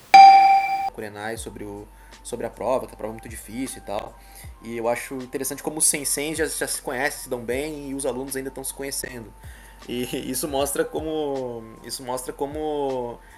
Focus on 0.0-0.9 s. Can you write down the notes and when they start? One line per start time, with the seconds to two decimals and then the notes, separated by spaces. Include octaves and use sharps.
0.14 G5